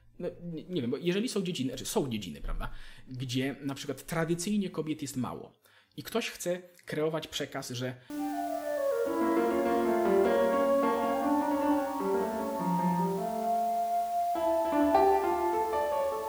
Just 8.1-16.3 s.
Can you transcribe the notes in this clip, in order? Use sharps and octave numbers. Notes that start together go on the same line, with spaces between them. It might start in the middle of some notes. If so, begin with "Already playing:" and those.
Already playing: D4
G5
F5
E5
D5
C#5
A#4
C#4 E4
A#3
A#3 F4
C#4
A#3 F4
A3
G3
A#3 C#5
C#4
A#3 A5
C#4 F5
G5
D4 A5
D4 A#5
C#4
D4 A5
C#4 G5
A#5
G3 A5
A#3
A3
C#4
F3 A#5
F3
G3
A3 F5
E4 A5
E4
D4
E4
G4
F4
A4
D5
C#5
A4 A5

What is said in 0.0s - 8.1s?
No, nie, nie, wiem, bo jeżeli są dziedziny, znaczy są dziedziny, prawda, gdzie na przykład tradycyjnie kobiet jest mało i ktoś chce kreować przekaz, że